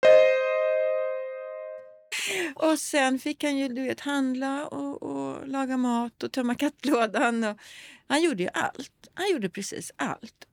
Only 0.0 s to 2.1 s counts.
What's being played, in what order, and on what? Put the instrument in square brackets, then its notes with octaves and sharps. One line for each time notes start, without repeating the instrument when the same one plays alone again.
[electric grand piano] C5 D#5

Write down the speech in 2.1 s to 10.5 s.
och sen fick han ju du vet, handla och, och laga mat och tömma kattlådan. Och, han gjorde ju allt. Han gjorde precis allt.